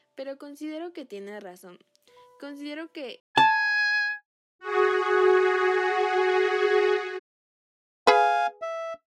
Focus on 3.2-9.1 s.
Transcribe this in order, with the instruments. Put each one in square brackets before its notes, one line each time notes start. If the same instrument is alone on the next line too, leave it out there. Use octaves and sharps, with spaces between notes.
[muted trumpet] G#5 [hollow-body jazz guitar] A5
[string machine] F#4 G#4
[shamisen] G#4 B4 [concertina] F5 G#5
[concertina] E5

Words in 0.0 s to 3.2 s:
pero considero que tiene razón. Considero que